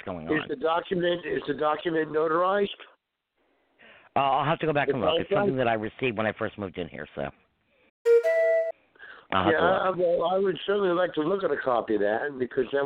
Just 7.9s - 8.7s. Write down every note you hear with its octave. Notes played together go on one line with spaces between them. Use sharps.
A#4
E5